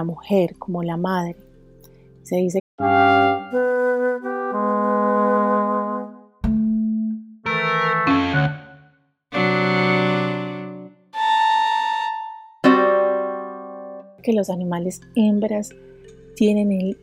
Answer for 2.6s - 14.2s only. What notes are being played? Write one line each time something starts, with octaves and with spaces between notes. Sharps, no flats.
G2 C#4 G4 F5
B3
B3 G4
G#3
A3
D#3 E3 A3 A#4
C#4 F4 A4
D2 C#5 F#5
C3 F#3 D4
A5 A#5
G3 C4 F#4 D5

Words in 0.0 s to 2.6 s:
mujer, como la madre, se dice